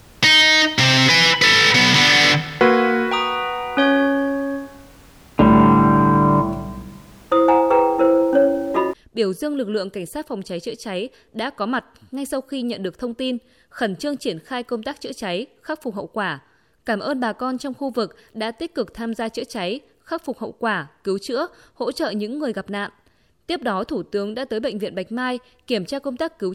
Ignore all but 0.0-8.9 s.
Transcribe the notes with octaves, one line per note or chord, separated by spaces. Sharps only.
D#4
C3 C4
B4 G#5
A4 B4
B1 B3
D3 B3
A#3 F#4 A#4 B4 G#6
G5 A#5 D#6
C#4 C#5 G6
B1 A2 D3 G3
E4 C5 D#6
C5 F#5 G#5 A#5
G#4 B4 G5 A#5
E4 A#4 C5
C#4 C#5
F4 F#4 A4 D#5 B5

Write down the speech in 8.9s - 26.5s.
biểu dương lực lượng cảnh sát phòng cháy chữa cháy đã có mặt ngay sau khi nhận được thông tin, khẩn trương triển khai công tác chữa cháy, khắc phục hậu quả. Cảm ơn bà con trong khu vực đã tích cực tham gia chữa cháy, khắc phục hậu quả, cứu chữa, hỗ trợ những người gặp nạn. Tiếp đó, Thủ tướng đã tới Bệnh viện Bạch Mai kiểm tra công tác cứu